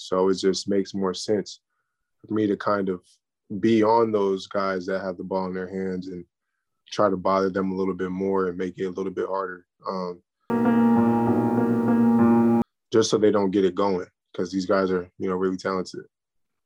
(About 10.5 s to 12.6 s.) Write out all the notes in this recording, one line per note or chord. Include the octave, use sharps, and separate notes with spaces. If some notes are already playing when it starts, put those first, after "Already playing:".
Already playing: B1 A#3
A#3
A#2
B1
A#3
A#3
A#2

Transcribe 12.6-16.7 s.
just so they don't get it going. Because these guys are, you know, really talented.